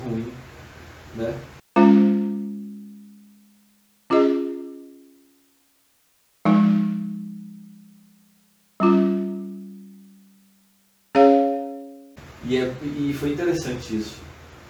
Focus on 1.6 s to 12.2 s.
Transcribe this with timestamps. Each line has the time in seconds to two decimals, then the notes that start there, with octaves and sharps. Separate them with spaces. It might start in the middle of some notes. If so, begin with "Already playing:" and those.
1.76 G#3 C#4 F4 C5
4.10 C#4 F4 G#4 D#5
6.45 F3 G#3 D#4
8.80 G3 C#4 F4
11.15 C#4 G#4 C#5 F5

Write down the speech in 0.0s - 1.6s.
ruim, né?